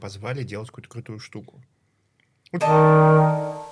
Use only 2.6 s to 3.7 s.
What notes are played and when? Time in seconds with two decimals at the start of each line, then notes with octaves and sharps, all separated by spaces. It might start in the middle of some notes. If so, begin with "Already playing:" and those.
2.61 D3 D#3 D#5 A5